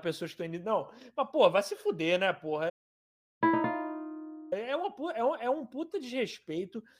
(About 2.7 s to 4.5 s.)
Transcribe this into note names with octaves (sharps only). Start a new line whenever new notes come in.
E4
D#4
F4